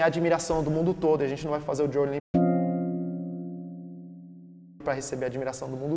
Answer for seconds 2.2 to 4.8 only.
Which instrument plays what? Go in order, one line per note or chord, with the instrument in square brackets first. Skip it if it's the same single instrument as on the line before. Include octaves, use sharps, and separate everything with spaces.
[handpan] F3 C4 C#4 F4 D#5 F5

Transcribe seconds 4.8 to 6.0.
para receber admiração do mundo